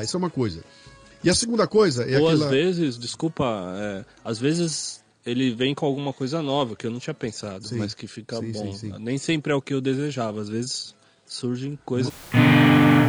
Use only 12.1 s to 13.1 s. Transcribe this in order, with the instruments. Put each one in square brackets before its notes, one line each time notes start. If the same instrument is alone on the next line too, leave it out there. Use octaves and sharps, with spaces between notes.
[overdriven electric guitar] B2 D3